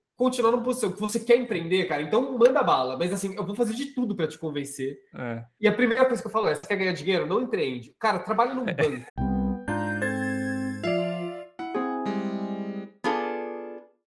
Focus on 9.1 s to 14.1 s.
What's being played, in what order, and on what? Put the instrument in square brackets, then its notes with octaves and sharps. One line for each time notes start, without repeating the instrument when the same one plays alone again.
[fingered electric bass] C2 C3 G3 [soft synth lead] B3 [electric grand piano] G5
[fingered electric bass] G#2 [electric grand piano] D4 F4 [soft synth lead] A#5 [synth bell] G6
[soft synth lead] C4 [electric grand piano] A4 C5 [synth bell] G#6 A6
[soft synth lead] F3 [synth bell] F4 [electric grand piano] D5 E5
[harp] E4 [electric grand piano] F#5
[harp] C4 G#4
[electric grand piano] G3 G#3
[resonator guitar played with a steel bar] B3 D4 F4 G#4 A4